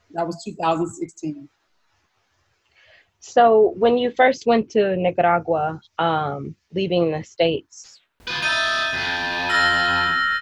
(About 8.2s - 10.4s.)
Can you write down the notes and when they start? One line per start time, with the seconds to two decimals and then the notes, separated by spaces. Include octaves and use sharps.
8.28 F4 B4
8.42 D#4 E5 G6 A6 D#7
8.93 F2
9.49 E6 F6 A#6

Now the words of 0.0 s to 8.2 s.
That was 2016. So when you first went to Nicaragua, um, leaving the States,